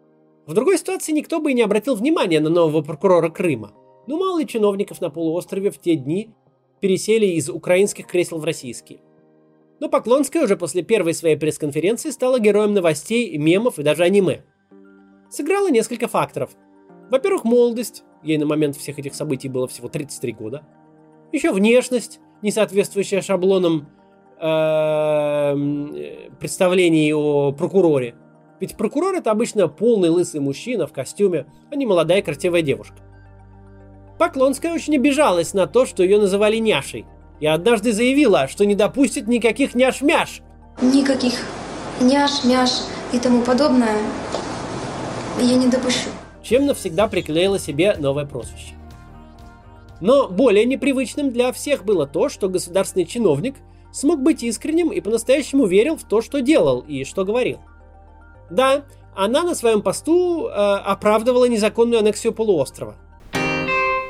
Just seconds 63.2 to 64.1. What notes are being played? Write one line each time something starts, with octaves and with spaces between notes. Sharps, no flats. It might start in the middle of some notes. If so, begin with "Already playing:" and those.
F2 D#3 G4
C5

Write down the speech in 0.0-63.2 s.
В другой ситуации никто бы и не обратил внимания на нового прокурора Крыма. Но мало ли чиновников на полуострове в те дни пересели из украинских кресел в российские. Но Поклонская уже после первой своей пресс-конференции стала героем новостей, мемов и даже аниме. Сыграла несколько факторов. Во-первых, молодость, ей на момент всех этих событий было всего 33 года– еще внешность, не соответствующая шаблонам эм, представлений о прокуроре. Ведь прокурор это обычно полный лысый мужчина в костюме, а не молодая красивая девушка. Поклонская очень обижалась на то, что ее называли няшей, и однажды заявила, что не допустит никаких няш-мяш. Никаких няш-мяш и тому подобное я не допущу. Чем навсегда приклеила себе новое прозвище. Но более непривычным для всех было то, что государственный чиновник смог быть искренним и по-настоящему верил в то, что делал и что говорил. Да, она на своем посту э, оправдывала незаконную аннексию полуострова.